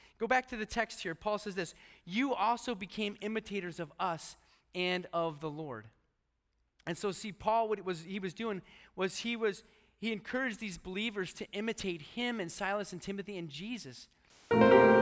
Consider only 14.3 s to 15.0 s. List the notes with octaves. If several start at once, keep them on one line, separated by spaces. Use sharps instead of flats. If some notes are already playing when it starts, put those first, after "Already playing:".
A#2 A3 C4 F4 A#4
C5
G4 A#4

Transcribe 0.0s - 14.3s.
Go back to the text here. Paul says this, "You also became imitators of us and of the Lord." And so see Paul what it was he was doing was he was he encouraged these believers to imitate him and Silas and Timothy and Jesus